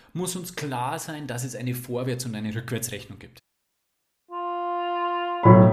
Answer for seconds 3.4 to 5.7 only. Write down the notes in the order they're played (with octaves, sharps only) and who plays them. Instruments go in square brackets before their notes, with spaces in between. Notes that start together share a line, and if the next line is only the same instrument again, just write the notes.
[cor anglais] F4
[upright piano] B1 A2 B5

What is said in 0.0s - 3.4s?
muss uns klar sein, dass es eine Vorwärts- und eine Rückwärtsrechnung gibt.